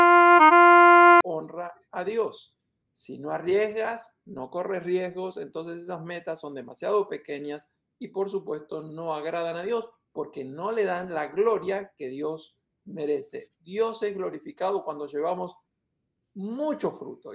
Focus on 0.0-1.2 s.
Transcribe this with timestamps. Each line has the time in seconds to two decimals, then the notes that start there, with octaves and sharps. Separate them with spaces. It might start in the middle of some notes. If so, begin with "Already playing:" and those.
Already playing: F4
0.40 D#4
0.51 F4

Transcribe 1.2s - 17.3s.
honra a Dios. Si no arriesgas, no corres riesgos, entonces esas metas son demasiado pequeñas y por supuesto no agradan a Dios, porque no le dan la gloria que Dios merece. Dios es glorificado cuando llevamos mucho fruto